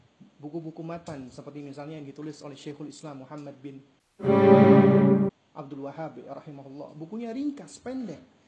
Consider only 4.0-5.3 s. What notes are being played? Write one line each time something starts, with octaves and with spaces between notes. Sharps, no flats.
A2 C#3 G3 G#3